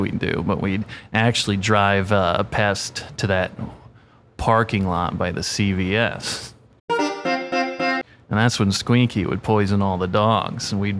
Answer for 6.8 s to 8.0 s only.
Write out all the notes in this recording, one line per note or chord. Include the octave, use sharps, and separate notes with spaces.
A#4
D4 G4
C4 F4
C4 F4
C4 F4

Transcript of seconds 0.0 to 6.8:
we'd do, but we'd actually drive uh, past to that parking lot by the CVS.